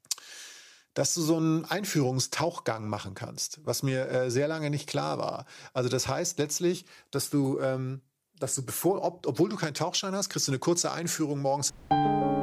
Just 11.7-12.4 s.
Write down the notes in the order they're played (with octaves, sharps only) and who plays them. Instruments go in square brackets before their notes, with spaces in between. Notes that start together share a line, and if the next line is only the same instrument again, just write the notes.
[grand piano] D3 G5
G#3
C#4